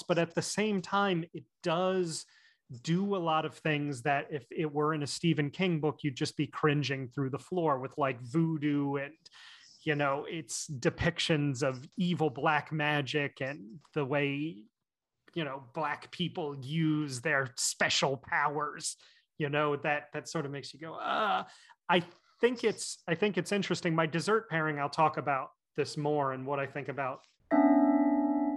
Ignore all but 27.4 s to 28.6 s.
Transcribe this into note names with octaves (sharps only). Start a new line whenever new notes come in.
B3 C#4 D4 E5 A#6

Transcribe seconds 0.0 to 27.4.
But at the same time it does do a lot of things that if it were in a Stephen King book, you'd just be cringing through the floor with like voodoo and you know it's depictions of evil black magic and the way you know black people use their special powers you know that that sort of makes you go uh i think it's i think it's interesting. My dessert pairing i'll talk about this more and what i think about